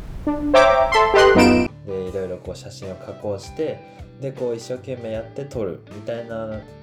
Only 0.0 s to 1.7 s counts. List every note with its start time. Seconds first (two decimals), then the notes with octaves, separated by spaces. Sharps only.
0.27 D4
0.54 C5 C#5 E5 G5 A#5 D6
0.92 A4 E5 C6
1.14 G4 A4 B4 D#5 C6 F#6
1.35 F#2 B3 D#4 F4 D7 E7